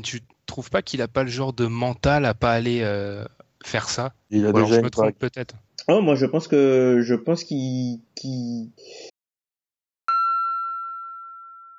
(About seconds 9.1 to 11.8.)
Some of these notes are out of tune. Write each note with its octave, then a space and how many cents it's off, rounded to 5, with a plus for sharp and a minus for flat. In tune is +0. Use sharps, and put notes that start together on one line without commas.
E6 +45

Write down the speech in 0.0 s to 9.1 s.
Tu trouves pas qu'il a pas le genre de mental à pas aller euh, faire ça? Il a Ou alors déjà je me trompe peut-être. Oh, moi, je pense que, je pense qu'il, qu'il,